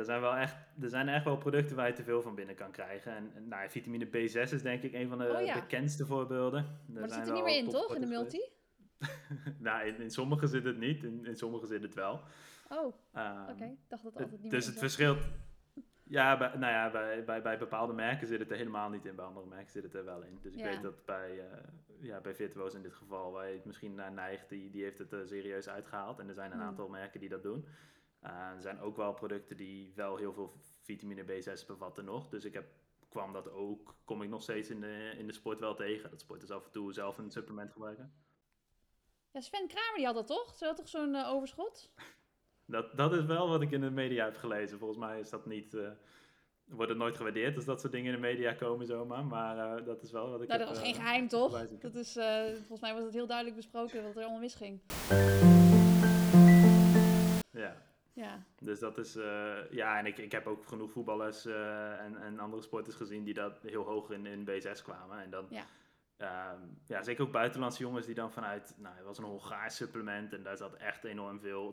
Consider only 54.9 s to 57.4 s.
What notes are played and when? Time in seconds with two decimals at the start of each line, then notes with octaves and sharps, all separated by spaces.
55.10 G2 G6
55.19 A6
55.27 G6
55.42 F3
55.72 A3
56.02 A3 G6
56.33 F3
56.48 B6
56.63 A3
56.94 A3 A6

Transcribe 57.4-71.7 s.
Ja, Ja, dus dat is... eh, ja, en ik, ik heb ook genoeg voetballers eh, en, en andere sporters gezien die dat heel hoog in, in B6 kwamen. En dan... Ja. ehm, ja, zeker ook buitenlandse jongens die dan vanuit... Nou, het was een Hongaars supplement en daar zat echt enorm veel...